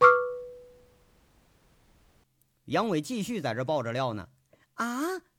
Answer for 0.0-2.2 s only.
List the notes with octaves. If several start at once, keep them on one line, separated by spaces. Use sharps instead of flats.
B4 C#6 D6 E6 F6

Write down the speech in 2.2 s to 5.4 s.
杨伟继续在这爆着料呢。啊！